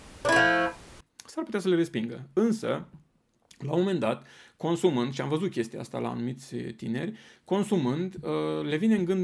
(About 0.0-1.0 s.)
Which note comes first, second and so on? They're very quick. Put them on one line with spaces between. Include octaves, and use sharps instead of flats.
D4 E4 A3 F3